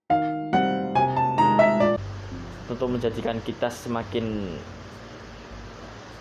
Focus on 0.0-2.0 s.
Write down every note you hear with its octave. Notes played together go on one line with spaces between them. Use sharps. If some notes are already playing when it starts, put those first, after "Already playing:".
D#3 F5
G3 C4 F#5
C3 G#5
A5
D#3 G#3 A#5
E5
A#2 D5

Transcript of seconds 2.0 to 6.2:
untuk menjadikan kita semakin